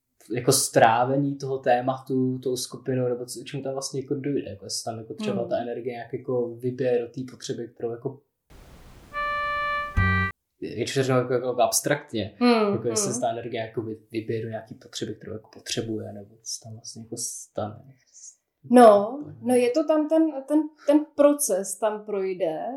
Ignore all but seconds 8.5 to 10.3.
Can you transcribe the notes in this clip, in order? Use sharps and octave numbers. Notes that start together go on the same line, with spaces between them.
D5
F#2 G4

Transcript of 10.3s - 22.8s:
je řečeno jako, jako abstraktně, mm, jako jestli mm. ta energie jako vybije do nějaké potřeby, kterou jako potřebuje, nebo co tam vlastně jako stane. No, no je to tam ten, ten, ten proces tam projde